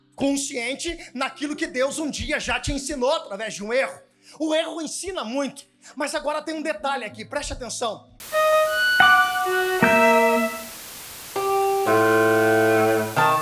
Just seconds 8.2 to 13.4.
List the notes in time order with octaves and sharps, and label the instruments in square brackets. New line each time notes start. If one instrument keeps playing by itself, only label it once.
[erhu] D#5
F#6
[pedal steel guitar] F#5 D6
[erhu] F#4
[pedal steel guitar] A#3 G6 [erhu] E5
[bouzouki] G4
[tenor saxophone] A2 [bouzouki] F4
[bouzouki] D#3 A5